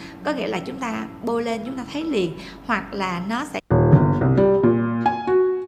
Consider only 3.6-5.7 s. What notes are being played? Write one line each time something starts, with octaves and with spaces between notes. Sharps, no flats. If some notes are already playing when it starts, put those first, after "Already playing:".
D#1
G1
C2
G3
A#2
G#5
F#4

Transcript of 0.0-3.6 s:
Có nghĩa là chúng ta bôi lên chúng ta thấy liền, hoặc là nó sẽ